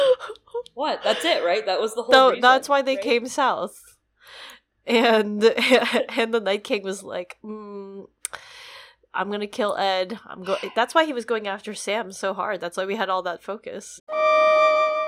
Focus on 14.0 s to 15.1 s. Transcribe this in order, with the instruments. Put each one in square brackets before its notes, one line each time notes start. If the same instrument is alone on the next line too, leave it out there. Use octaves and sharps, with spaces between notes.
[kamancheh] D#5 D6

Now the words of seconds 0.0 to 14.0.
what? That's it, right? That was the whole. No, reason, that's why they right? came south, and and the Night King was like, mm, "I'm gonna kill Ed." I'm go. That's why he was going after Sam so hard. That's why we had all that focus.